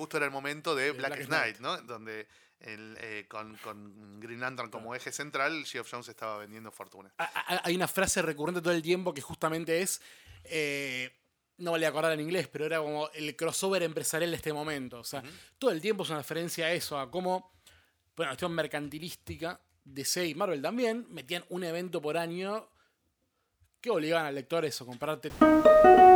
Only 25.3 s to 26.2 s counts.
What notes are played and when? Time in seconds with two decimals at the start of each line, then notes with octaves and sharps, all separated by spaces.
25.41 D#4
25.65 D#5
25.84 F#4
25.97 F#4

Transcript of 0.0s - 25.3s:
justo era el momento de De Black, Black Knight, ¿no? Donde el, eh, con, con Green Lantern como eje central, Geoff Jones estaba vendiendo fortuna. A- a- Hay una frase recurrente todo el tiempo que justamente es. eh, no vale acordar en inglés, pero era como el crossover empresarial de este momento. O sea, todo el tiempo es una referencia a eso, a cómo, bueno, cuestión mercantilística, DC y Marvel también, metían un evento por año que obligaban al lector a eso, comprarte